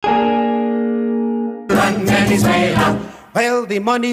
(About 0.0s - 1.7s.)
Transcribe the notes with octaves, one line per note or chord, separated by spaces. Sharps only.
A#3 D4 G#4